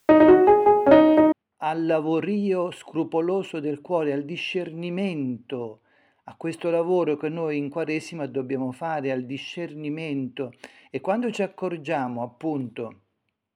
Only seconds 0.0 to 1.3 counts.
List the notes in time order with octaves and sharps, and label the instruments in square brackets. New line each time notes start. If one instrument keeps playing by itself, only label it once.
[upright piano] D#4
D#4
F#4
G#4
G#4
C#4
D#4
D#4